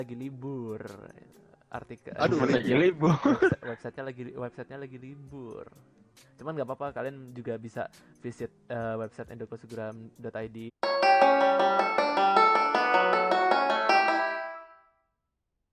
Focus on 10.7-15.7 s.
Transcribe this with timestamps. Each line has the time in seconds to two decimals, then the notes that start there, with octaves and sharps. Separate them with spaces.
10.83 C#5
11.03 G4
11.21 C#4
11.41 G3
11.59 G3
11.79 A4
11.98 D4
12.17 G3
12.36 A4
12.55 D4
12.75 B3
12.94 F#3
13.13 A4
13.31 F#4
13.51 C#4
13.70 A3
13.89 G4
14.08 E4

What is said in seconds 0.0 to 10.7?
lagi libur artikel Aduh, Lagi libur. website- websitenya lagi websitenya lagi libur cuman nggak apa-apa kalian juga bisa visit eh, website endokosugram.id